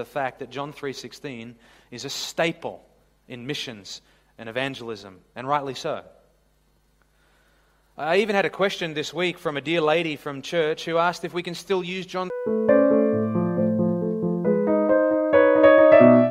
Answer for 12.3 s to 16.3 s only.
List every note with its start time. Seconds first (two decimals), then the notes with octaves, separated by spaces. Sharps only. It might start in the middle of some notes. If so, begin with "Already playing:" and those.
Already playing: B4
12.46 A3
12.68 C#4 C5 D5
12.90 A3
13.12 A2
13.35 F3
13.56 A2 C5
13.79 F3
14.01 A3
14.22 F3
14.45 G#3 B4
14.67 D#4
14.89 D#4 C5
15.11 D#4
15.33 D#4 B4 C#5
15.55 D#4
15.63 C#5 D#5
15.78 D#4
15.92 D5 E5
16.00 B2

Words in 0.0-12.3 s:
fact that John 3:16 is a staple in missions and evangelism, and rightly so. I even had a question this week from a dear lady from church who asked if we can still use John